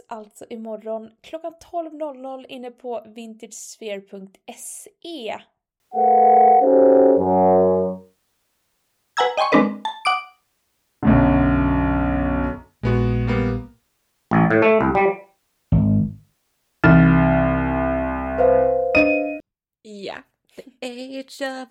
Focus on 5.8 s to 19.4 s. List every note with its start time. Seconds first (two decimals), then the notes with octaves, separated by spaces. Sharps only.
5.94 A3 G#4 A#4 B4 F5 F#5
6.61 C#4 D#4 F#4 G4 A4 C5
7.18 F#2
9.17 B4 F#5 G#5 A#5 E6 G#6
9.37 D#5 G5 G#5 C6 C#6
9.52 G#3 C4 D4 A#4 B4 D#5
9.85 A5
10.05 F#5 D6 D#6 D7
11.03 B1 F#2 D3
12.83 A#1 G#3 B3 F#4
13.27 G3 A#3 B3
14.31 A1
14.50 A2
14.62 A3
14.81 C2
14.95 G3
15.72 G#1
16.84 C2 E3 D#4 F6 A6 E7
18.38 B4 C5 F5
18.95 D4 D#5 D#7